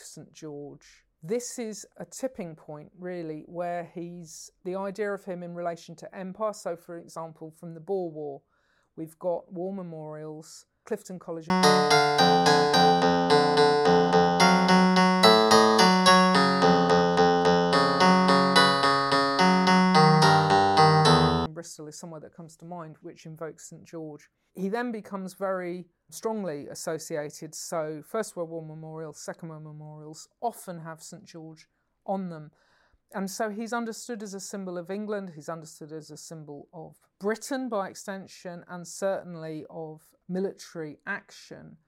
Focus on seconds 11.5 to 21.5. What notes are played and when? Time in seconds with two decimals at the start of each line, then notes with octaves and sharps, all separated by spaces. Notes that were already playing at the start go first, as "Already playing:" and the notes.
Already playing: F#3
11.63 D3 D#5
11.91 D3 F5
12.19 F2 G5
12.46 D3 G#5
12.74 F2 G5
13.02 F2
13.30 D3
13.57 D3
13.86 F2
14.13 F2
14.40 F#3 F5
14.69 F#3
14.96 F#3
15.23 A2 E5
15.51 A2 D#5
15.79 F#3 D5
16.06 F#3 C#5
16.35 C#3
16.62 F2
16.90 F2
17.18 F2
17.45 F2
17.73 C#3
18.01 F#3
18.29 C#3
18.56 C#3 B4
18.83 C#3
19.12 C#3
19.39 F#3
19.67 F#3
19.95 D#3
20.22 G2 A#4
20.50 G2
20.77 D#3
21.05 E2 A4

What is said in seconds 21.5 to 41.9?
in Bristol is somewhere that comes to mind, which invokes St. George. He then becomes very strongly associated. So, First World War memorials, Second World memorials often have St. George on them. And so he's understood as a symbol of England, he's understood as a symbol of Britain by extension, and certainly of military action.